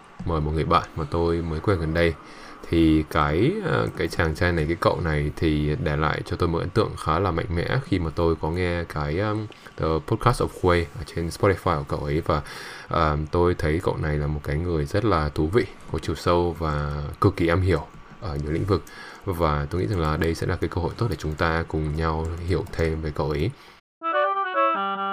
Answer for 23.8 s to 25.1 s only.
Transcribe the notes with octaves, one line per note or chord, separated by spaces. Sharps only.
E4
F#4 D5
G4
G4
F#4
E4 C#5
G3
G3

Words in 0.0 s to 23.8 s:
mời một người bạn mà tôi mới quen gần đây thì cái ờ, cái chàng trai này cái cậu này thì để lại cho tôi một ấn tượng khá là mạnh mẽ khi mà tôi có nghe cái um, the podcast of Quay ở trên Spotify của cậu ấy. Và um, tôi thấy cậu này là một cái người rất là thú vị có chiều sâu và cực kỳ am hiểu ở nhiều lĩnh vực. Và tôi nghĩ rằng là đây sẽ là cái cơ hội tốt để chúng ta cùng nhau hiểu thêm về cậu ấy.